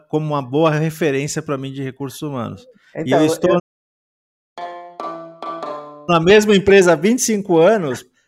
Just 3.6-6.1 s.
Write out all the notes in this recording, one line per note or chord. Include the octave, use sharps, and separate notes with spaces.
F3
E3
E3
D3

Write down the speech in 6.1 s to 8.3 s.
na mesma empresa há 25 anos